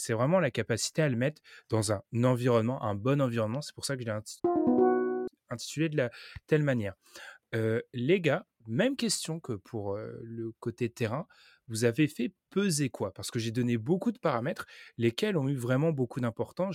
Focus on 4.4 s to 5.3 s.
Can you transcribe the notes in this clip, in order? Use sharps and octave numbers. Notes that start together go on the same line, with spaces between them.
F4
D#4
B3
F#4